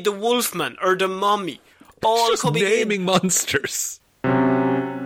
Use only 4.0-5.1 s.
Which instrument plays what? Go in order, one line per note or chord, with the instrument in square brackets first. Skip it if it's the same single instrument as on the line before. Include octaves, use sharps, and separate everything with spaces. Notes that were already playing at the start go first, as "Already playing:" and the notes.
[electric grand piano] C3 F#3 C#4